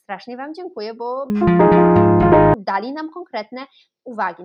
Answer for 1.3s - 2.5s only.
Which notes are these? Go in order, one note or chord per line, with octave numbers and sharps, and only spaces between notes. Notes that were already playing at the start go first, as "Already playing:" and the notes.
Already playing: G#3
F4
F3
D#4 G#4
F3
F4
G#2 F4
G#1 F4
D#4 G#4